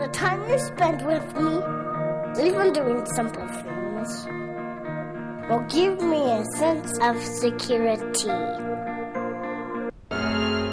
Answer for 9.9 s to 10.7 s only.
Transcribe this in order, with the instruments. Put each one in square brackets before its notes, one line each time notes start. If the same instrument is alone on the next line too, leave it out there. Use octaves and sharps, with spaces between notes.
[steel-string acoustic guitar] F#2 [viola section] A3 C4 G#4 [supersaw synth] F6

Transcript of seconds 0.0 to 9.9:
The time you spend with me, even doing simple things, will give me a sense of security.